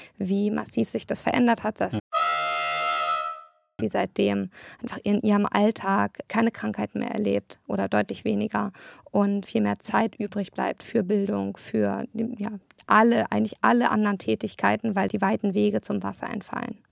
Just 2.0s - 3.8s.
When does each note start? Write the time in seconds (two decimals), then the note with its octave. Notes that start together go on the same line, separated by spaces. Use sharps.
2.15 D#5 F5 E6